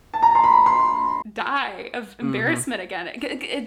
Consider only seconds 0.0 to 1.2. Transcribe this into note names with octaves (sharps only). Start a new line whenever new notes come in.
A5
A#5
C6
B5
C6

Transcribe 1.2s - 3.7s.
die of mm-hmm. embarrassment again it, it,